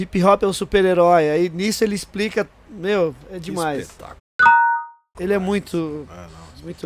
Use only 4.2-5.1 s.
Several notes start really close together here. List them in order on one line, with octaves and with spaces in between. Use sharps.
F#6 D#6 A#5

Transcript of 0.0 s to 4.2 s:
hip hop é o super-herói. Aí nisso ele explica. Meu, é demais. espetáculo,